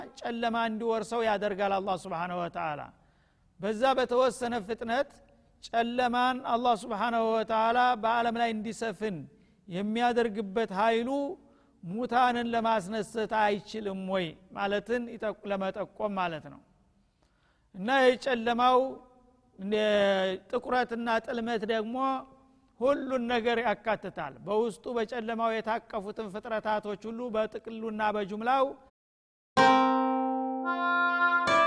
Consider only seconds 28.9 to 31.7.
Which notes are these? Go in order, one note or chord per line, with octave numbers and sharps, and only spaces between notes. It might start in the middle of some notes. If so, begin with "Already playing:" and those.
C4 A#4
F4
E4 D5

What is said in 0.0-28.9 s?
ጨለማ እንዲወርሰው ያደርጋል አላ ስብን ወተላ በዛ በተወሰነ ፍጥነት ጨለማን አላህ ስብሓናሁ ወተላ በአለም ላይ እንዲሰፍን የሚያደርግበት ኃይሉ ሙታንን ለማስነሰት አይችልም ወይ? ማለትን ለመጠቆም ማለት ነው። እና የጨለማው ጥቁረትና ጥልመት ደግሞ ሁሉን ነገር ያካትታል። በውስጡ በጨለማው የታቀፉትን ፍጥረታቶች ሁሉ በጥቅሉና በጁምላው